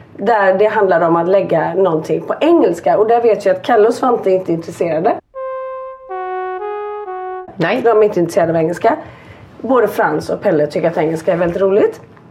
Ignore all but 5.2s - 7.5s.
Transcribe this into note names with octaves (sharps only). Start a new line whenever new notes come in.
C5
F#4
G#4
F#4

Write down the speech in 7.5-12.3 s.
Nej. De är inte intresserade av engelska. Både Frans och Pelle tycker att engelska är väldigt roligt.